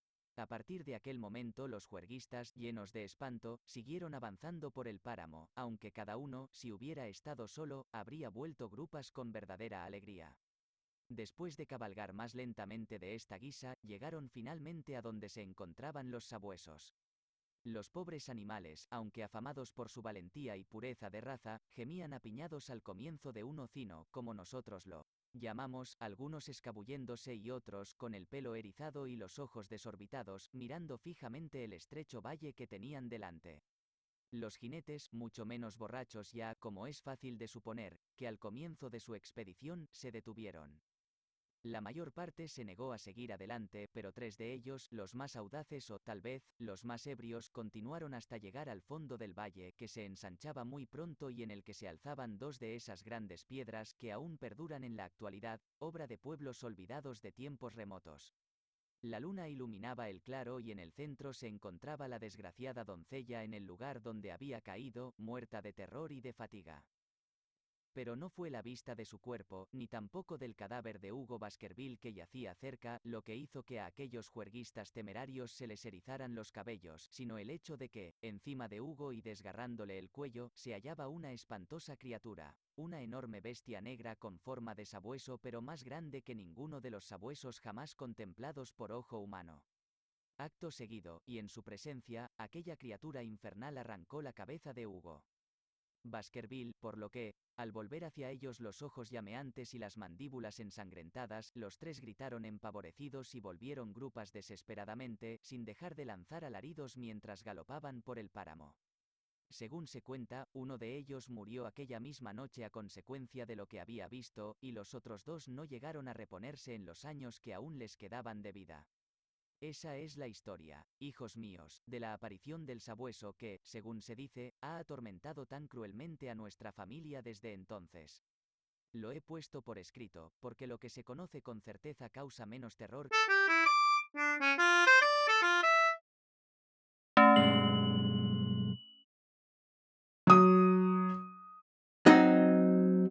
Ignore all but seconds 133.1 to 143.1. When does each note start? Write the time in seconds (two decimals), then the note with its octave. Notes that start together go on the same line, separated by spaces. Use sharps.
133.13 A4
133.29 G4
133.49 E4
133.66 D6
134.17 D4
134.41 C#4
134.59 F4
134.87 C5
135.02 D5
135.28 A4
135.42 F4
135.63 E5
137.17 A3 C#4
137.36 B1 G2 G#3 F#7
140.27 F#3 D#6
142.06 F#3 C4 D#4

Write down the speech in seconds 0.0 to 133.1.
A partir de aquel momento los juerguistas, llenos de espanto, siguieron avanzando por el páramo, aunque cada uno, si hubiera estado solo, habría vuelto grupas con verdadera alegría. Después de cabalgar más lentamente de esta guisa, llegaron finalmente a donde se encontraban los sabuesos. Los pobres animales, aunque afamados por su valentía y pureza de raza, gemían apiñados al comienzo de un ocino, como nosotros lo llamamos, algunos escabulléndose y otros con el pelo erizado y los ojos desorbitados, mirando fijamente el estrecho valle que tenían delante. Los jinetes, mucho menos borrachos ya, como es fácil de suponer, que al comienzo de su expedición, se detuvieron. La mayor parte se negó a seguir adelante, pero tres de ellos, los más audaces o, tal vez, los más ebrios, continuaron hasta llegar al fondo del valle, que se ensanchaba muy pronto y en el que se alzaban dos de esas grandes piedras que aún perduran en la actualidad, obra de pueblos olvidados de tiempos remotos. La luna iluminaba el claro y en el centro se encontraba la desgraciada doncella en el lugar donde había caído, muerta de terror y de fatiga pero no fue la vista de su cuerpo, ni tampoco del cadáver de Hugo Baskerville que yacía cerca, lo que hizo que a aquellos juerguistas temerarios se les erizaran los cabellos, sino el hecho de que, encima de Hugo y desgarrándole el cuello, se hallaba una espantosa criatura, una enorme bestia negra con forma de sabueso pero más grande que ninguno de los sabuesos jamás contemplados por ojo humano. Acto seguido, y en su presencia, aquella criatura infernal arrancó la cabeza de Hugo. Baskerville, por lo que, al volver hacia ellos los ojos llameantes y las mandíbulas ensangrentadas, los tres gritaron empavorecidos y volvieron grupas desesperadamente, sin dejar de lanzar alaridos mientras galopaban por el páramo. Según se cuenta, uno de ellos murió aquella misma noche a consecuencia de lo que había visto, y los otros dos no llegaron a reponerse en los años que aún les quedaban de vida. Esa es la historia, hijos míos, de la aparición del sabueso que, según se dice, ha atormentado tan cruelmente a nuestra familia desde entonces. Lo he puesto por escrito, porque lo que se conoce con certeza causa menos terror